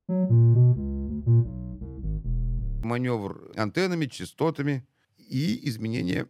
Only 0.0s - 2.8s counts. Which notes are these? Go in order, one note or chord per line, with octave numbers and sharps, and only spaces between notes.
F#3
A#2
B2
C#2
D2
A#2
B1
C2
G#1
E1
D1